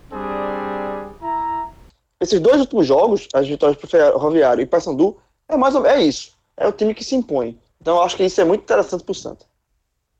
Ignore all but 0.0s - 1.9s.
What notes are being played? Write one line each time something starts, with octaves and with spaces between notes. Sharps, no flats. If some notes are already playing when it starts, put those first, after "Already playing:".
G3 C4 D4 G#4
E4 A#5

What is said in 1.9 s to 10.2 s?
Esses dois últimos jogos, as vitórias para Ferroviário e Paysandu, é mais ou menos é isso. É o time que se impõe. Então acho que isso é muito interessante para o Santa.